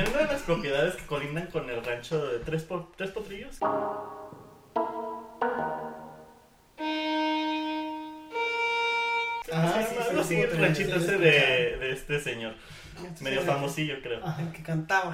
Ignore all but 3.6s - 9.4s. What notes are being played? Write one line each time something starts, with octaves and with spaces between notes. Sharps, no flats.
G#2 C#3 G#3 D4 D#4 G4
A#3 E4 A4
A#3 B3 A#4
D#2
D#4
A#4